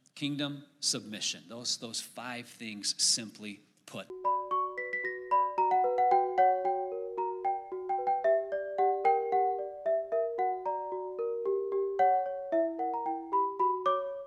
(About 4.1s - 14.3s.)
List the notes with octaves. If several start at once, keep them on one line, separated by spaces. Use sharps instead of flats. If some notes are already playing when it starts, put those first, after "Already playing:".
Already playing: F#4
D5 B5
F#4 C#6
B4 B6
B6
F#4 A#6
D5 B5
F#4 A#5
F#5
B4
F#5
F#4 G5
C#5 F#5
F#4 G5
A#4
F#4 A#5
D5 G5
F#4
G5
B4
G5
G4 E5
D5
G4 F#5
A#4 G5
G4 F#5
D5
G4 E5
A#4 E5
F#4 F#5
D5 A#5
F#4
A#4
G4
G4
C#5 F#5
C#5
E4 E5
A#4 F#5
A#5
E4 G5
G4 B5
F#4 B5
C#5 D6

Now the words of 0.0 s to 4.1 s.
kingdom submission. Those, those five things simply put.